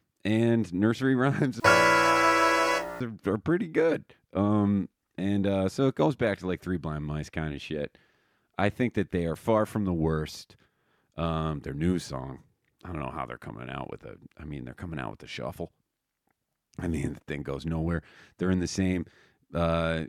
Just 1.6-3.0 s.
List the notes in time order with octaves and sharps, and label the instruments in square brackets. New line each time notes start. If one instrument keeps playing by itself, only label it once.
[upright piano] A#1 D5 F6 [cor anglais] E4 [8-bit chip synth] B4 C#5 E5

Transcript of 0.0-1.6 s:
and nursery rhymes